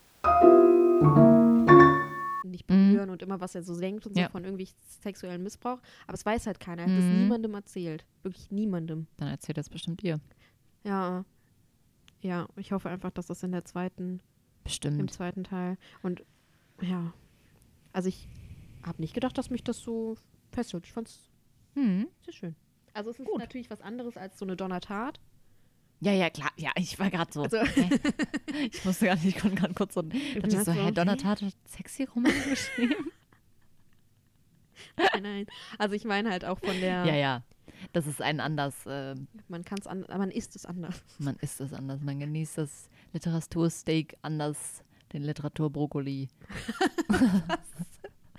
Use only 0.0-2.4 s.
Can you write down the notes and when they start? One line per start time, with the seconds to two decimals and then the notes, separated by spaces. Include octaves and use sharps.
0.24 F5 D#6
0.41 B3 E4 F4 G4 E5
1.01 D3 C#6
1.16 A#3 E4 E5
1.66 D3 C#4 F4 C#5 C#6 A6
1.79 C#6 A6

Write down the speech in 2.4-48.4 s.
nicht berühren und immer, was er so denkt und so Ja. von irgendwie sexuellen Missbrauch. Aber es weiß halt keiner. Er hat das Mhm. niemandem erzählt. Wirklich niemandem. Dann erzählt das bestimmt ihr. Ja. Ja, ich hoffe einfach, dass das in der zweiten, im Bestimmt. zweiten Teil. Und ja. Also ich habe nicht gedacht, dass mich das so fesselt. Ich fand's Hm. sehr schön. Also es ist natürlich was anderes als so eine Donnertat. Ja, ja, klar. Ja, ich war gerade so. Also- hä? ich musste gar nicht, ich konnte gerade kurz so. Dachte ich so, hä, hä? Donnertat hat sexy Roman geschrieben? Nein, nein. Also ich meine halt auch von der, ja, ja. Das ist ein anders. Äh, man kann es an, man isst es anders. man isst es anders. Man genießt das Literatursteak anders, den Literaturbrokkoli.